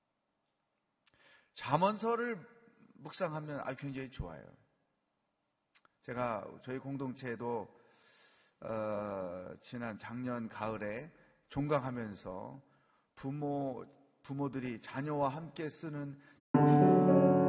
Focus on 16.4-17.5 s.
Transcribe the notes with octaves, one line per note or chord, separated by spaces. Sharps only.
D3
F#3
C#4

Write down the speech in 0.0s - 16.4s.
잠언서를 묵상하면 아 굉장히 좋아요. 제가 저희 공동체에도 어, 지난 작년 가을에 종강하면서 부모 부모들이 자녀와 함께 쓰는